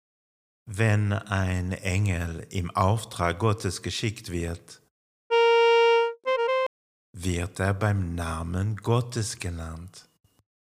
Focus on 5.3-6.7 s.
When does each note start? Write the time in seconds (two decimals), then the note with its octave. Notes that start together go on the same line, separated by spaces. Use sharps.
5.32 A#4
6.27 C5
6.37 A#4
6.48 C5